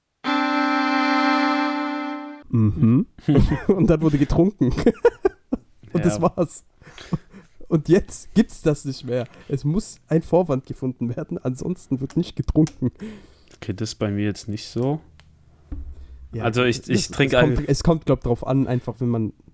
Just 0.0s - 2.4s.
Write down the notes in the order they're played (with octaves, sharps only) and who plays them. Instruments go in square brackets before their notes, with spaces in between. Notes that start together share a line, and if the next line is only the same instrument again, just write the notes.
[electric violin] C4 D4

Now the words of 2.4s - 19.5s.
Mhm. Und dann wurde getrunken. Und Ja. das war's. Und jetzt gibt's das nicht mehr. Es muss ein Vorwand gefunden werden, ansonsten wird nicht getrunken. Okay, das ist bei mir jetzt nicht so. Ja, Also ich- es- ich es trinke kommt, all- Es kommt, glaube ich, drauf an, einfach wenn man